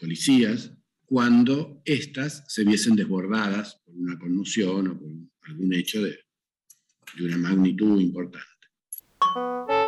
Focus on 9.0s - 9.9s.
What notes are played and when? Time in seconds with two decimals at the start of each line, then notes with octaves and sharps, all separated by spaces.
9.22 C#6
9.35 B3
9.69 C#4 A4